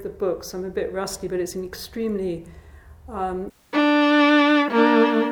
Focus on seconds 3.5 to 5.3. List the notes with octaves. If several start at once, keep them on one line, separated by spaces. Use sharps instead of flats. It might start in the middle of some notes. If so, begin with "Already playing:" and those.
D4
A#3 D4